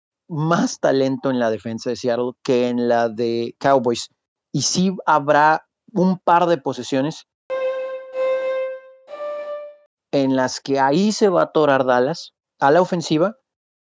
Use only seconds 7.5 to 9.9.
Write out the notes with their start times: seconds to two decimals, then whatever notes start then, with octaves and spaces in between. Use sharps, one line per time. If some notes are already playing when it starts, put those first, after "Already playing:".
Already playing: C5
8.15 C5
9.10 D5